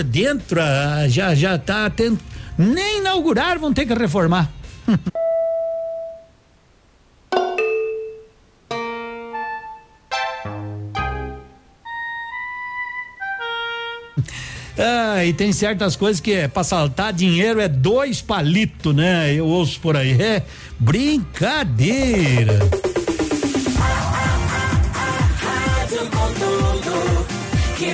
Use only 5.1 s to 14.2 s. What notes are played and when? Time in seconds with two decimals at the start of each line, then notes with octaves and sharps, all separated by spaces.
5.15 E5
7.32 F#4 F5
7.58 A4
8.71 A#3
9.34 A5
10.11 C5 E5 G5 A5
10.45 G#2
10.95 C2 G#4 G5
11.86 A#5
12.32 B5
13.21 G5
13.40 A#4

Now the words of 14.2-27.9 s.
ah, e tem certas coisas que é para saltar dinheiro é dois palitos, né? Eu ouço por aí. É brincadeira. que